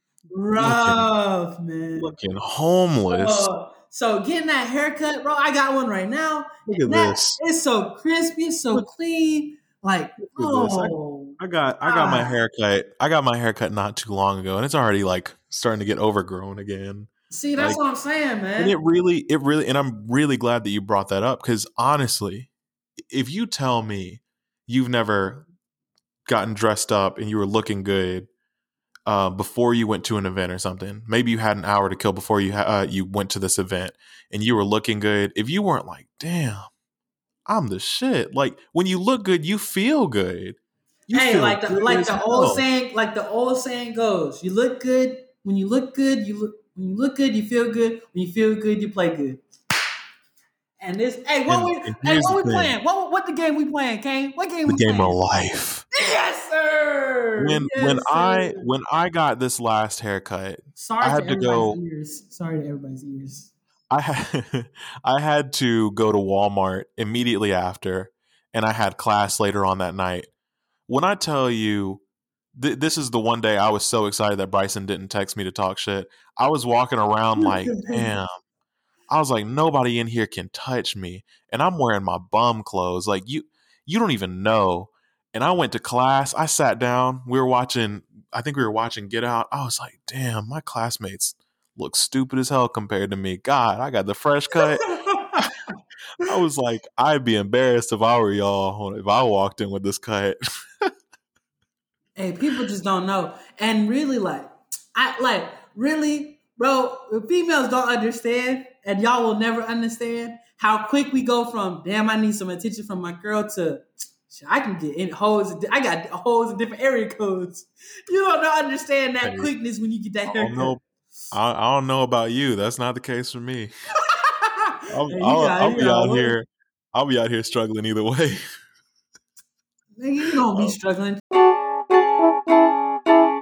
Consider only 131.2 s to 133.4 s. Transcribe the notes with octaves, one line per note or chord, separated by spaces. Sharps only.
C#4 F#4 G#4 D5 A5
C#4 F#4 G#4 D5 A5
E4
C#4 E4 G#4 D5 A5
C#4 E4 G#4 D5 A5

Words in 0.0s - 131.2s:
rough, man. looking homeless Uh, so getting that haircut, bro, I got one right now. look at That- this It's so crispy, it's so clean. Like, this. I- oh, I got I got my Ah. haircut. I got my haircut not too long ago, and it's already like starting to get overgrown again. see, that's like- what I'm saying, man. And it really, it really, and I'm really glad that you brought that up because honestly, if you tell me you've never gotten dressed up and you were looking good uh, before you went to an event or something, maybe you had an hour to kill before you ha- uh, you went to this event and you were looking good. If you weren't like, damn, I'm the shit. Like when you look good, you feel good. You hey, feel like the like the hell. old saying, like the old saying goes, you look good when you look good. You look when you look good, you feel good. When you feel good, you play good. And this, hey, what And- we, and hey, what we thing. playing? What what the game we playing, Kane? What game the we game playing? of life. Yes, sir. When Yes, when I when I got this last haircut, sorry I had to to go- everybody's ears. Sorry to everybody's ears. I had I had to go to Walmart immediately after, and I had class later on that night. When I tell you, th- this is the one day I was so excited that Bryson didn't text me to talk shit. I was walking around like, damn. I was like, nobody in here can touch me, and I'm wearing my bum clothes. Like you, you don't even know. And I went to class. I sat down. We were watching. I think we were watching Get Out. I was like, damn, my classmates look stupid as hell compared to me. God, I got the fresh cut. I was like, I'd be embarrassed if I were y'all if I walked in with this cut. Hey, people just don't know. And really, like, I like really, bro, females don't understand, and y'all will never understand how quick we go from damn, I need some attention from my girl to I can get in hoes. I got hoes in different area codes. You don't know- understand that quickness when you get that I haircut. don't know. I, I don't know about you. That's not the case for me. I'll, I'll, got- I'll be out one. here. I'll be out here struggling either way. Nigga, you don't be struggling.